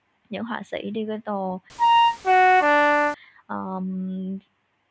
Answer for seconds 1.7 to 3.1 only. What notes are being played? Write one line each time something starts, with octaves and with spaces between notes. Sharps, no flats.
A#5
F#4
D4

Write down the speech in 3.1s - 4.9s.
ờm,